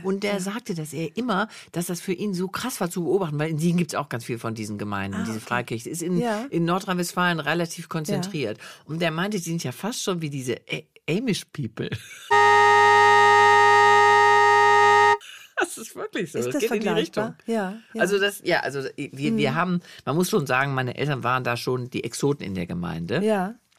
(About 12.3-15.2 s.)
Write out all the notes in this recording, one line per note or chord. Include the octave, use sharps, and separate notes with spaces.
G#4 A#5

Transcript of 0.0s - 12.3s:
Und der sagte, dass er immer, dass das für ihn so krass war zu beobachten, weil in Siegen gibt's auch ganz viel von diesen Gemeinden, diese Freikirche. Ist in, Ja. in Nordrhein-Westfalen relativ konzentriert. Und der meinte, die sind ja fast schon wie diese Amish People.